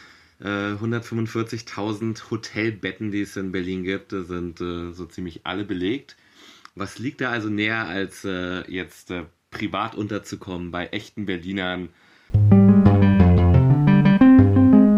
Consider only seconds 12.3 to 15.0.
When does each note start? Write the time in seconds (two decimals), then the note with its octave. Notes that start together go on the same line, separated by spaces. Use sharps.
12.34 G#2
12.52 G3
12.69 G#3
12.85 G2
13.02 G3
13.19 F2
13.37 F2
13.54 C3
13.70 D3
13.87 G3
14.05 G3
14.21 C4
14.38 G2
14.56 C4
14.73 G#3